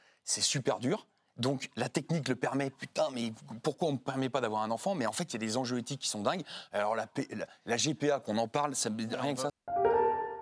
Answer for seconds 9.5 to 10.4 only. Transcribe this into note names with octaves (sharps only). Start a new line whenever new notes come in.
F5
G4
A#4
A5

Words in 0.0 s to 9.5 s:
C'est super dur. Donc la technique le permet, putain, mais pourquoi on ne permet pas d'avoir un enfant? Mais en fait, il y a des enjeux éthiques qui sont dingues. Alors la, P- la, la GPA, qu'on en parle, ça, rien on que va- ça,